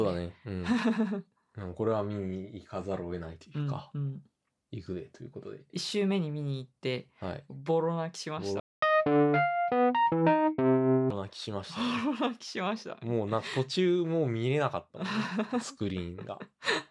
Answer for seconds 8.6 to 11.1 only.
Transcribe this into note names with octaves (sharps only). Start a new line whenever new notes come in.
D#5
D3
F5
B3
A#5
E3
D#4
C3